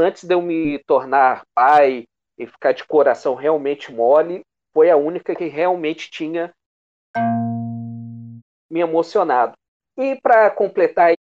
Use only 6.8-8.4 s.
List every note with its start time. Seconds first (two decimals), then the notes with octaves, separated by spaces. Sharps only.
7.15 A#2 A#3 F5 G6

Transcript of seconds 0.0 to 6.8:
antes de eu me tornar pai e ficar de coração realmente mole, foi a única que realmente tinha